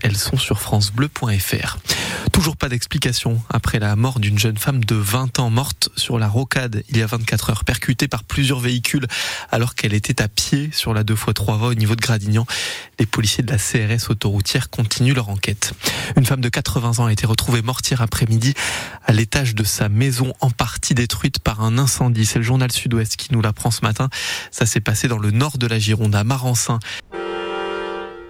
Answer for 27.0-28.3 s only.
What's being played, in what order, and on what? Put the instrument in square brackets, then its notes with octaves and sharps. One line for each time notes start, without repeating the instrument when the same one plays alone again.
[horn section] F3 G3 G4 A4 A#4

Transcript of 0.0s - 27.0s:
Elles sont sur francebleu.fr. Toujours pas d'explication après la mort d'une jeune femme de 20 ans morte sur la rocade il y a 24 heures, percutée par plusieurs véhicules alors qu'elle était à pied sur la 2x3 voies au niveau de Gradignan. Les policiers de la CRS autoroutière continuent leur enquête. Une femme de 80 ans a été retrouvée morte hier après-midi à l'étage de sa maison en partie détruite par un incendie. C'est le journal Sud-Ouest qui nous l'apprend ce matin. Ça s'est passé dans le nord de la Gironde, à Marensin,